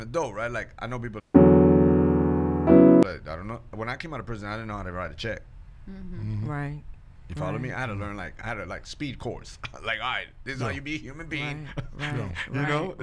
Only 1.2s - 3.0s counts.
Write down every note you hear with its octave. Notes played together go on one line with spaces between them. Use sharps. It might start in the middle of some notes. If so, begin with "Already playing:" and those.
E2 D3 F#3
C#3 F#3 B3 E4